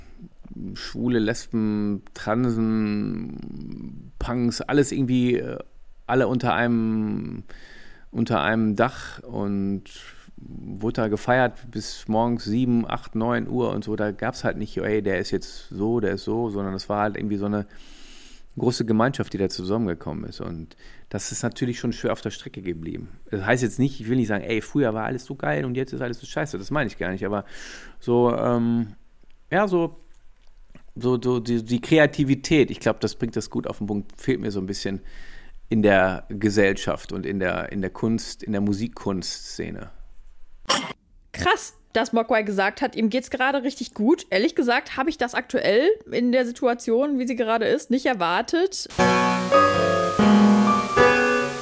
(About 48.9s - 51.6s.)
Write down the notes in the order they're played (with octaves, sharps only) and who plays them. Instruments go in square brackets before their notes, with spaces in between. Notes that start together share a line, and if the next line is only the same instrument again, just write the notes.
[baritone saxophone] B2 [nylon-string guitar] F#3 B3
[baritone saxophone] G2 [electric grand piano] C#5 D#6
[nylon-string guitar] F3 A3
[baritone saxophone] B2 [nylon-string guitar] G3 A#3 [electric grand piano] G#3
[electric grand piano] D6
[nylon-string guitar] C#3 G4 B4 [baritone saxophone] B3 [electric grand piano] G#4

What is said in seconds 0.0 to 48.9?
Schwule, Lesben, Transen, Punks, alles irgendwie, äh, alle unter einem, unter einem Dach und wurde da gefeiert bis morgens 7, 8, 9 Uhr und so. Da gab es halt nicht, ey, der ist jetzt so, der ist so, sondern es war halt irgendwie so eine große Gemeinschaft, die da zusammengekommen ist. Und das ist natürlich schon schwer auf der Strecke geblieben. Das heißt jetzt nicht, ich will nicht sagen, ey, früher war alles so geil und jetzt ist alles so scheiße. Das meine ich gar nicht. Aber so, ähm, ja, so, so, so die, die Kreativität, ich glaube, das bringt das gut auf den Punkt, fehlt mir so ein bisschen in der Gesellschaft und in der, in der Kunst, in der Musikkunstszene. Krass, dass Mogwai gesagt hat, ihm geht es gerade richtig gut. Ehrlich gesagt habe ich das aktuell in der Situation, wie sie gerade ist, nicht erwartet.